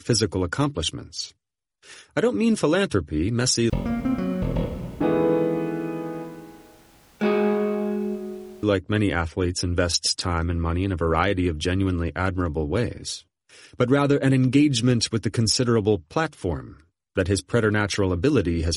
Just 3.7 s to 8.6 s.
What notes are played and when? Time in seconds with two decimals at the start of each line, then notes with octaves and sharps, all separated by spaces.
3.72 F1
3.85 A#3
4.05 C4
4.18 F#3
4.42 E1
4.55 D#1
5.00 D#3 E3 G#3 A3 B3
7.21 G#3 F#4 G#4